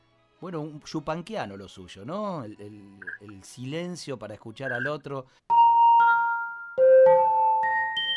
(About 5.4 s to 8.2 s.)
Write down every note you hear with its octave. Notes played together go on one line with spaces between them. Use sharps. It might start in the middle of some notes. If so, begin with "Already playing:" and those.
A#5
F6
C5
A5
A#6
G7